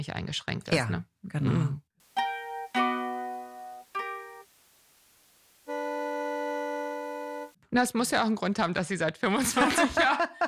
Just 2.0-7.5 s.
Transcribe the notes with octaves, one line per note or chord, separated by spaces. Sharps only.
A#4 G5
B3 F#4 D#5 D6
G4 A#4
D4 B4